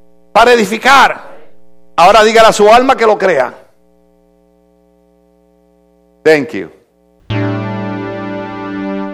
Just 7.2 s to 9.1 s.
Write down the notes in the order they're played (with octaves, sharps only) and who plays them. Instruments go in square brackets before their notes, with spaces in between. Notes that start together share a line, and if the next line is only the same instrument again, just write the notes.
[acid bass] A2 [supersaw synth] G3 D4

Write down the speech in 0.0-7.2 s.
para edificar. Ahora dígale a su alma que lo crea. Thank you.